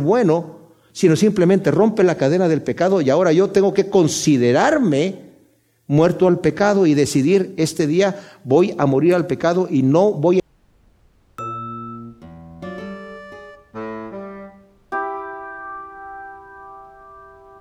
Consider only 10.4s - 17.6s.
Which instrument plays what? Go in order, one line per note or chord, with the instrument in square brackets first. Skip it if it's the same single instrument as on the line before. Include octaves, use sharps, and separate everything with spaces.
[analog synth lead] A#2 [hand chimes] E6
[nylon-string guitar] E2
[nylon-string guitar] F#3 D4 F4 [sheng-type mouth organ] D5
[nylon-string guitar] G3 A4
G#4
[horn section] A2
G3
[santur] E4 G4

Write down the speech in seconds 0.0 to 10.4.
bueno, sino simplemente rompe la cadena del pecado y ahora yo tengo que considerarme muerto al pecado y decidir este día voy a morir al pecado y no voy